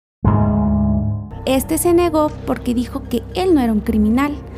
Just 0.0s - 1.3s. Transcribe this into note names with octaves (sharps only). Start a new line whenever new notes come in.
D2 G#2 G#3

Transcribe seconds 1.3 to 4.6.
este se negó porque dijo que él no era un criminal,